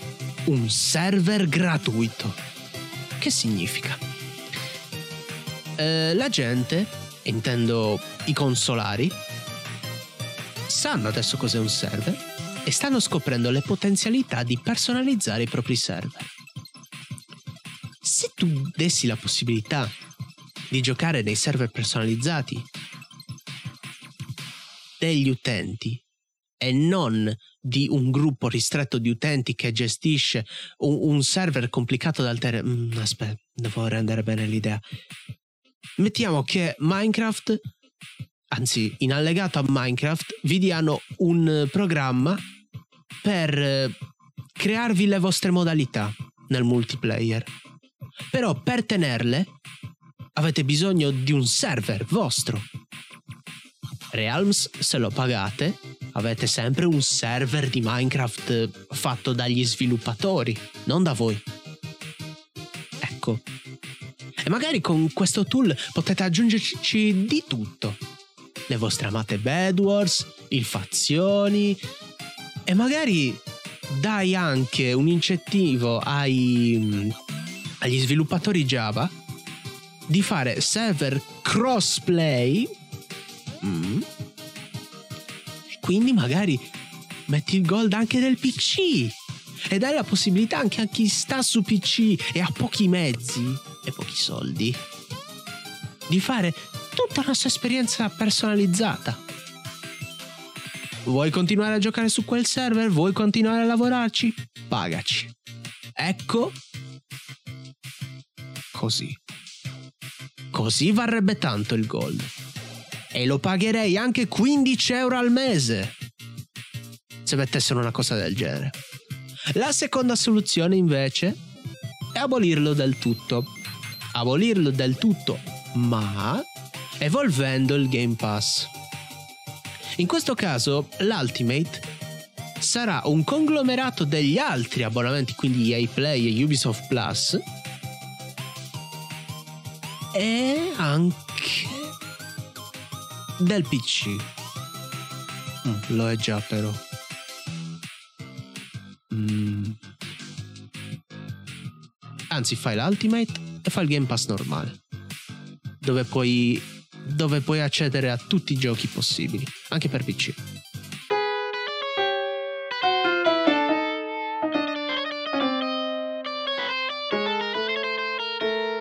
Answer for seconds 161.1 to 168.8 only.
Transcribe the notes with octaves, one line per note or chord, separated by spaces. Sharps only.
G#4 B4
B4
D5
C#5
G4
B4
F#4 C5
F4
E4 B4
D4 A4
D#4
D#4
D4 D#5
D#5
D5
C5
C#5
D#5
D5
D#5
C#4
C4 D5
D#5
D5
C#5
B4
C5
D5
G#3 C#5
A4
A#4
A3 B4
C5
C#5
C5
C5
A#4
A3 A#4